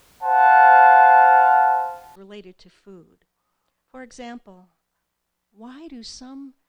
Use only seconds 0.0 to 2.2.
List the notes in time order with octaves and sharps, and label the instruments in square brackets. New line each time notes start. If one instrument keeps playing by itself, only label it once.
[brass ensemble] C5 F5 F#5 A5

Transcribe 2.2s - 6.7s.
related to food. For example, why do some